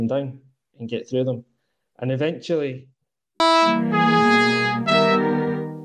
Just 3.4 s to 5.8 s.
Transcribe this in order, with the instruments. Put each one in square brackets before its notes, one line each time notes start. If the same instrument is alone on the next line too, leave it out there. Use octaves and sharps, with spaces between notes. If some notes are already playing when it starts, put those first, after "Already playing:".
Already playing: [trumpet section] E4
[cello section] E3 G3 A#3
[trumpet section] G#4
[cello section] B2 G3 A#3
[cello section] D#3 G3 B3 G4 A#4 [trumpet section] E5